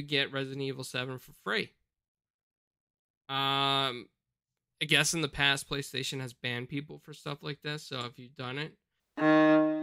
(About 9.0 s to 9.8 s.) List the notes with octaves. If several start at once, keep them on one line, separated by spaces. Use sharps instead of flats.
D#3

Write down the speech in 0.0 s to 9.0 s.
get Resident Evil 7 for free. Um, I guess in the past, PlayStation has banned people for stuff like this. So if you've done it,